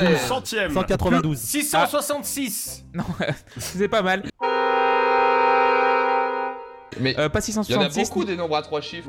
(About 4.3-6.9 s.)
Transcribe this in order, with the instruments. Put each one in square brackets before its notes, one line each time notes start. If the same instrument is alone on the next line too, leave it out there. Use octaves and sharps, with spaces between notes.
[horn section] C4 G4 G#4 A#4 B4 A#5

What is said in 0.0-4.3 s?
116. Centième 192. 666 Non, c'est pas mal.